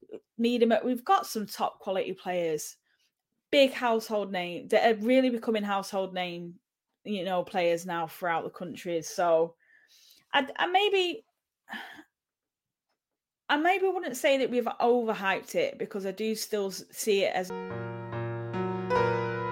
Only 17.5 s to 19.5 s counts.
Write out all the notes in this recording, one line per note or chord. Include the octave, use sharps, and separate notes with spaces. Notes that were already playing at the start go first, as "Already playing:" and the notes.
Already playing: F#3 A#4
A#2
A#2
F#3
B4
A#2 A#4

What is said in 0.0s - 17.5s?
Needham. We've got some top quality players, big household name that are really becoming household name, you know, players now throughout the country. So, I, I maybe, I maybe wouldn't say that we've overhyped it because I do still see it as